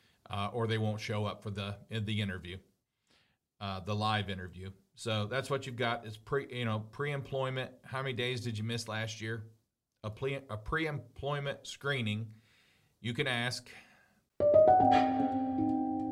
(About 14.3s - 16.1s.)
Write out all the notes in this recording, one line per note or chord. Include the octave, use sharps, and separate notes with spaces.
D5
D#5
F#5
C4 G5
C4
D#4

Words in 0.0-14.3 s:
uh, or they won't show up for the the interview, uh, the live interview. So that's what you've got is pre, you know, pre-employment. How many days did you miss last year? A pre a pre-employment screening you can ask,